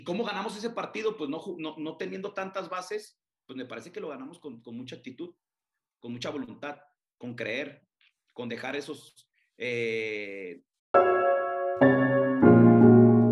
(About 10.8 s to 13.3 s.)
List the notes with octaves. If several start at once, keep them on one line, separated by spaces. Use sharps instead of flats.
F#4 C#5 F5 E6
C3 C#5 A6
A#2 F3 G#3 F4
A#2 G#3 F#4